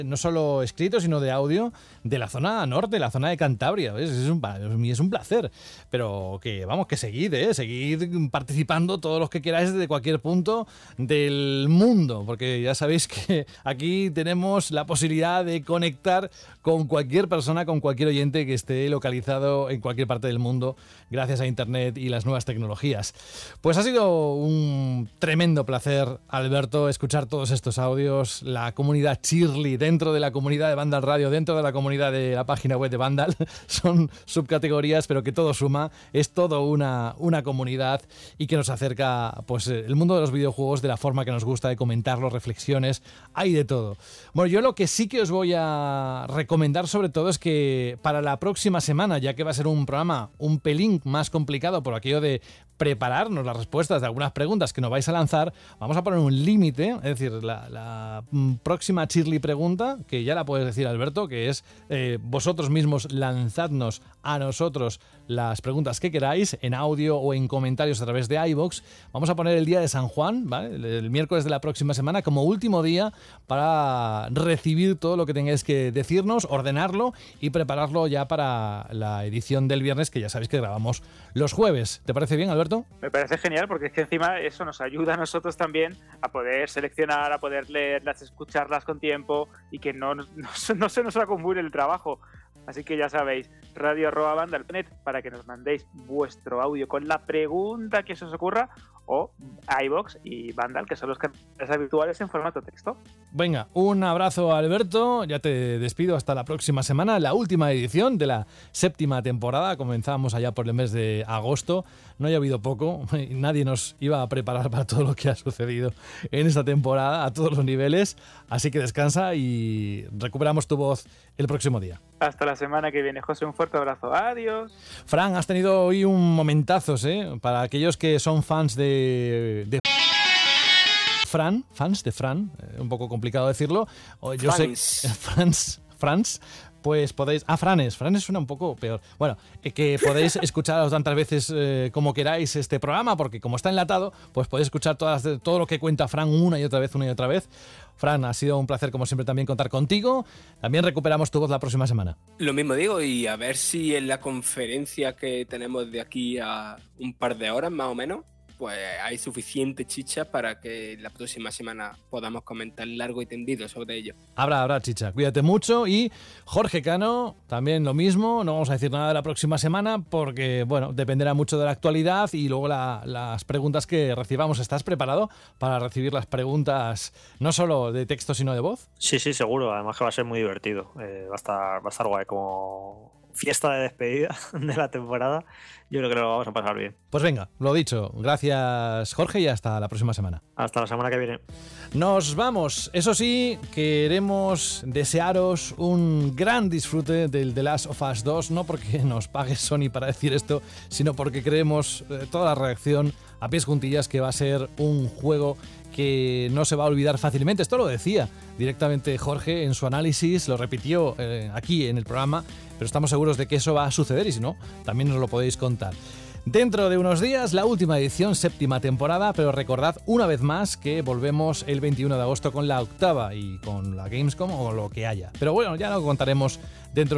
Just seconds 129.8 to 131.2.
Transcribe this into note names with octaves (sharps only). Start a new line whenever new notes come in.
C#4
E4
G#4
F#4
E4
C#4
D4
G#4
F#4
G#4
A4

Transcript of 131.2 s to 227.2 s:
Fran, fans de Fran, eh, un poco complicado decirlo. Yo sé, Franz, Franz, pues podéis. Ah, Franes, Franes suena un poco peor. Bueno, eh, que podéis escuchar tantas veces eh, como queráis este programa, porque como está enlatado, pues podéis escuchar todas, todo lo que cuenta Fran una y otra vez, una y otra vez. Fran, ha sido un placer como siempre también contar contigo. También recuperamos tu voz la próxima semana. Lo mismo digo, y a ver si en la conferencia que tenemos de aquí a un par de horas más o menos, pues hay suficiente chicha para que la próxima semana podamos comentar largo y tendido sobre ello. Habrá, habrá chicha. Cuídate mucho y Jorge Cano, también lo mismo. No vamos a decir nada de la próxima semana porque, bueno, dependerá mucho de la actualidad y luego las preguntas que recibamos. ¿Estás preparado para recibir las preguntas no solo de texto sino de voz? Sí, sí, seguro. Además que va a ser muy divertido. Eh, va, a estar, va a estar guay como fiesta de despedida de la temporada yo creo que lo vamos a pasar bien. Pues venga, lo dicho. Gracias, Jorge, y hasta la próxima semana. Hasta la semana que viene. Nos vamos. Eso sí, queremos desearos un gran disfrute del The Last of Us 2, no porque nos pague Sony para decir esto, sino porque creemos eh, toda la reacción a pies juntillas que va a ser un juego que no se va a olvidar fácilmente. Esto lo decía directamente Jorge en su análisis, lo repitió eh, aquí en el programa pero estamos seguros de que eso va a suceder y si no, también nos lo podéis contar. Dentro de unos días, la última edición, séptima temporada, pero recordad una vez más que volvemos el 21 de agosto con la octava y con la Gamescom o lo que haya. Pero bueno, ya lo contaremos dentro